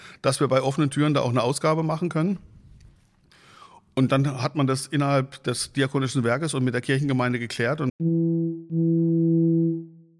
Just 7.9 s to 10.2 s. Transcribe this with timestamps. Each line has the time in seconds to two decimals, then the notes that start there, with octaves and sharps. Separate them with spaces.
8.00 E3
8.71 E3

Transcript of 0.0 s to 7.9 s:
dass wir bei offenen Türen da auch eine Ausgabe machen können. Und dann hat man das innerhalb des diakonischen Werkes und mit der Kirchengemeinde geklärt und